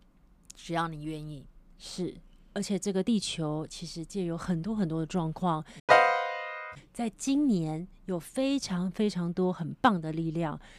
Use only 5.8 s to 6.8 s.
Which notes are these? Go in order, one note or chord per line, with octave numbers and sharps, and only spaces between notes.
B4 C5 D#5 F5 F#5